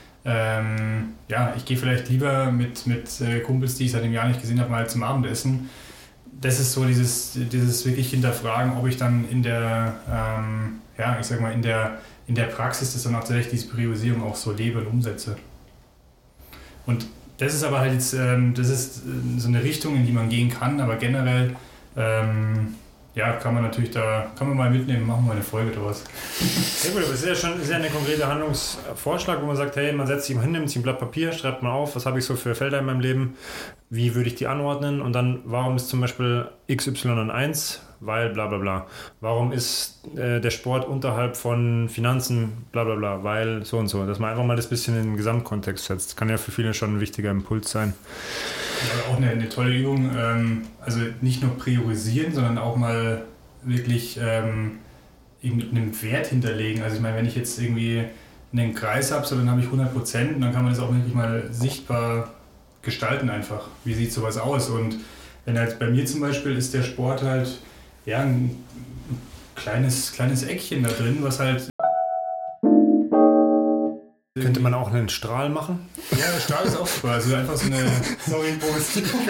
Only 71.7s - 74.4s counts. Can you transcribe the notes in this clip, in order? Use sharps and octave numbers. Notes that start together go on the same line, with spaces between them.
E5 F#5
A3 B3 C4 D4 D#4 F4
A#3 D#4 G#4 C#5 D#5 G5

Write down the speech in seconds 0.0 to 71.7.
ähm, ja, ich gehe vielleicht lieber mit, mit äh, Kumpels, die ich seit einem Jahr nicht gesehen habe, mal zum Abendessen. Das ist so dieses, dieses wirklich hinterfragen, ob ich dann in der, ähm, ja, ich sag mal, in der, in der Praxis das dann auch tatsächlich diese Priorisierung auch so lebe und umsetze. Und das ist aber halt jetzt, ähm, das ist äh, so eine Richtung, in die man gehen kann, aber generell ähm, ja, kann man natürlich da, kann man mal mitnehmen, machen wir eine Folge draus. Sehr gut, aber es ist ja schon sehr eine konkrete Handlungsvorschlag, wo man sagt, hey, man setzt sich mal hin, nimmt sich ein Blatt Papier, schreibt mal auf, was habe ich so für Felder in meinem Leben, wie würde ich die anordnen und dann, warum ist zum Beispiel XY und 1, weil bla bla bla. Warum ist äh, der Sport unterhalb von Finanzen, bla bla bla, weil so und so. Dass man einfach mal das bisschen in den Gesamtkontext setzt. Kann ja für viele schon ein wichtiger Impuls sein. Auch eine, eine tolle Übung. Ähm, also nicht nur priorisieren, sondern auch mal wirklich ähm, einen Wert hinterlegen. Also ich meine, wenn ich jetzt irgendwie einen Kreis habe, so dann habe ich 100 Prozent und dann kann man das auch wirklich mal sichtbar gestalten einfach. Wie sieht sowas aus? Und wenn halt bei mir zum Beispiel ist der Sport halt ja, ein kleines, kleines Eckchen da drin, was halt.